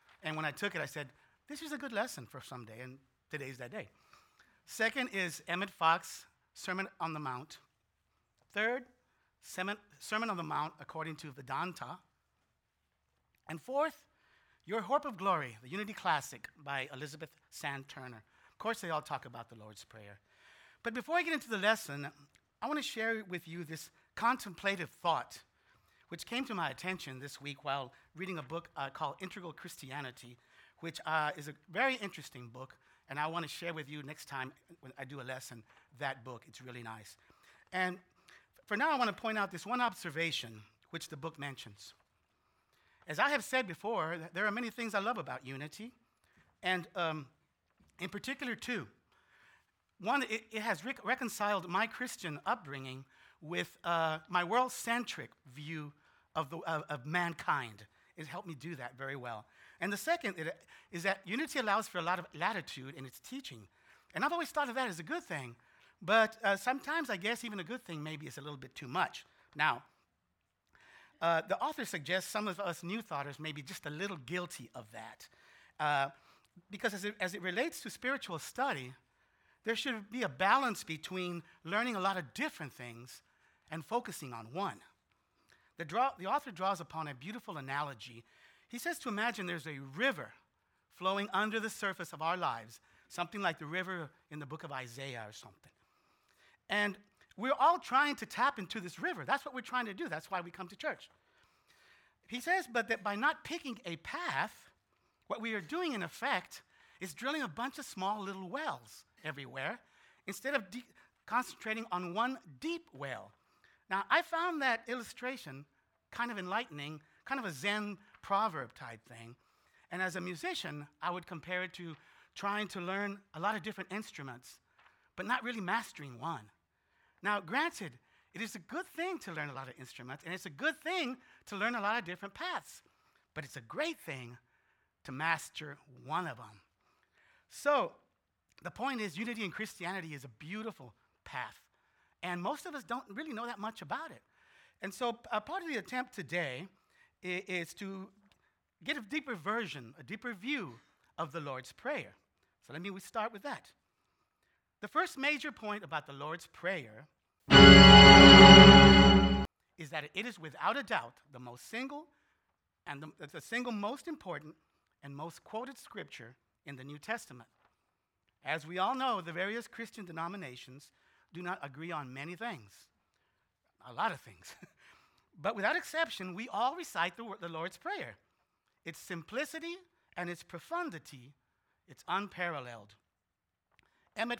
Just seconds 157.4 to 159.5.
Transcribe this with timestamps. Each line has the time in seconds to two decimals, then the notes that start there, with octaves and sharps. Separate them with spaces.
157.51 C#2 F#2 C#3 G3 G#4 F#6